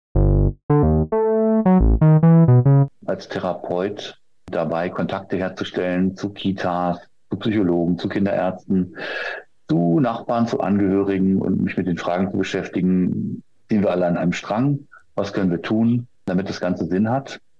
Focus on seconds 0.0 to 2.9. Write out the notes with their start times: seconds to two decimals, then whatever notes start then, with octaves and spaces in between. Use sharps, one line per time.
0.15 G1
0.70 D3
0.83 D#2
1.12 A3
1.65 F#3
1.80 A1
2.01 D#3
2.23 E3
2.48 B2
2.65 C#3